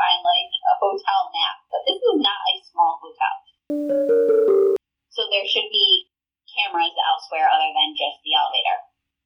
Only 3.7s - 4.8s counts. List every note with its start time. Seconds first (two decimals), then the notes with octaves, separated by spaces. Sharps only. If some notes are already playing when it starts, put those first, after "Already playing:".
Already playing: D4 D5
3.89 C#5
4.09 A#4
4.28 A4
4.48 G4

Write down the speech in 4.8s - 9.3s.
so there should be cameras elsewhere other than just the elevator.